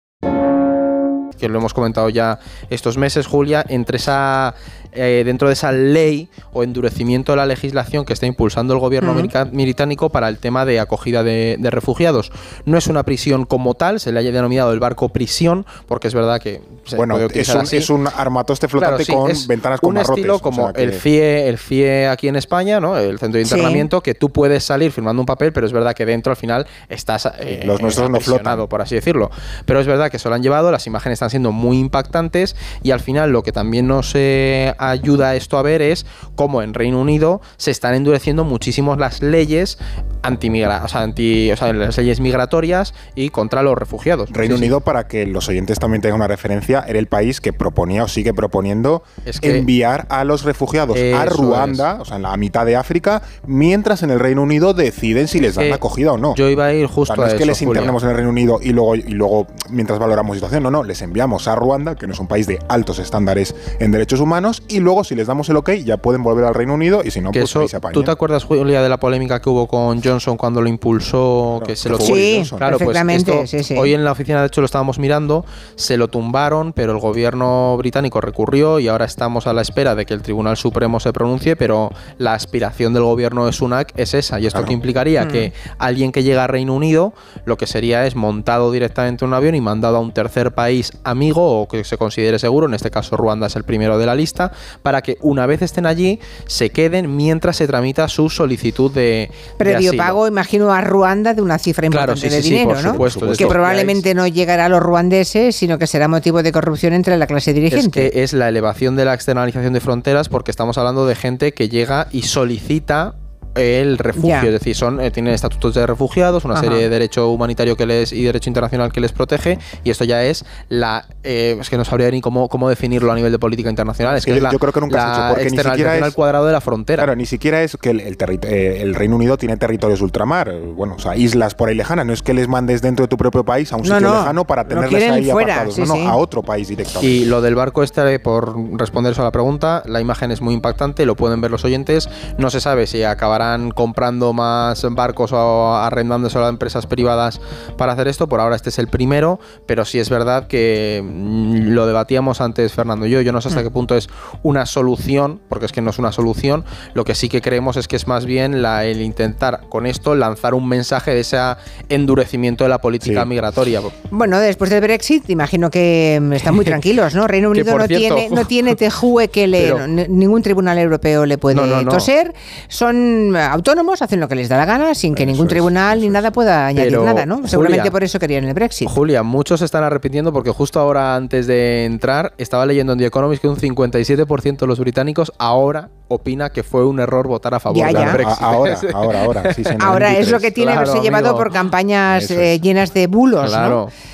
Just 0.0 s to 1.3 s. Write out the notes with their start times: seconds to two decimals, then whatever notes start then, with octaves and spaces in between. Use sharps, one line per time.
0.23 C#4 F4 A4